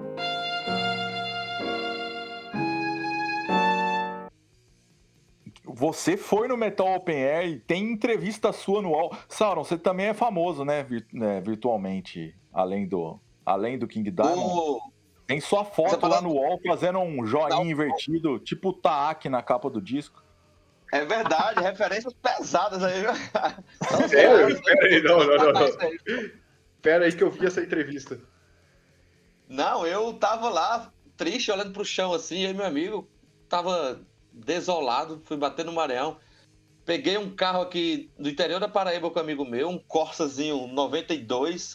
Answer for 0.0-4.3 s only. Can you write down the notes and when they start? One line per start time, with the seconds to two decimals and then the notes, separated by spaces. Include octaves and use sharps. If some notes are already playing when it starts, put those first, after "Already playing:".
Already playing: D#3 G#3 C4 D#4
0.19 F5
0.65 A#2 F#3 A#3 F5
1.12 F5
1.59 G3 A#3 C#4 E4
2.53 C#3 E3 G#3 G#5
3.01 G#5
3.48 F#3 A#3 D4 F#4 A5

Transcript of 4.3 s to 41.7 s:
Você foi no Metal Open Air e tem entrevista sua UOL. Sauron, você também é famoso, né, né, virtualmente, além do, além do King Diamond. O... Tem sua foto lá no UOL fazendo um joinha Não. invertido, tipo o Taak na capa do disco. É verdade, referências pesadas aí. viu? Não, Sério? Pera aí, não, não, não. Pera aí que eu vi essa entrevista. Não, eu tava lá, triste, olhando pro chão assim, aí meu amigo tava desolado, fui bater no Maranhão. Peguei um carro aqui do interior da Paraíba com um amigo meu, um Corsazinho 92,